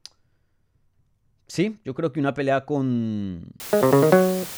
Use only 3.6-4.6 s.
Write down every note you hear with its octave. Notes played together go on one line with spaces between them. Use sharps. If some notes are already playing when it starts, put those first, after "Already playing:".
G#3
C3
C#3
D#3
F#3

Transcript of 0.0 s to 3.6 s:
Sí, yo creo que una pelea con,